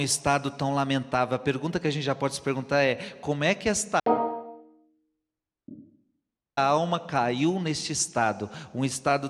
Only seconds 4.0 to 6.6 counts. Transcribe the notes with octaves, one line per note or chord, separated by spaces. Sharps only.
A#3 D#4 D#5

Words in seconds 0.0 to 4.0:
estado tão lamentável? A pergunta que a gente já pode se perguntar é: como é que esta